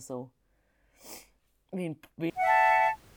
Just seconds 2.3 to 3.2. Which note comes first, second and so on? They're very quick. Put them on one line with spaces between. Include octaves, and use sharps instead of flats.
F#5 E5 A5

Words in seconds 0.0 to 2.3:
so wie ein, wie